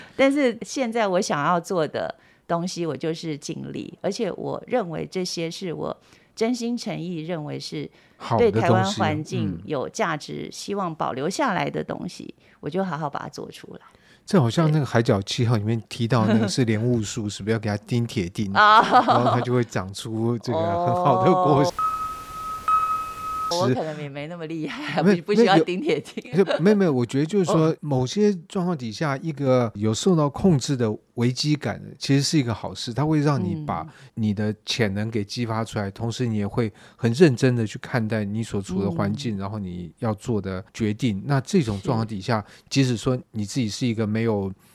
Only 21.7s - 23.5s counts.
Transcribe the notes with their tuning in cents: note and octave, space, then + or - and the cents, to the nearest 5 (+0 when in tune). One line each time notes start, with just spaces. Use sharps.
D#6 +45
D#6 +45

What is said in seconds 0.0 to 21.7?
但是现在我想要做的东西，我就是尽力，而且我认为这些是我真心诚意认为是对台湾环境有价值、希望保留下来的东西，我就好好把它做出来。这好像那个《海角七号》里面提到那个 是莲雾树，是不是要给它钉铁钉，然后它就会长出这个很好的果实？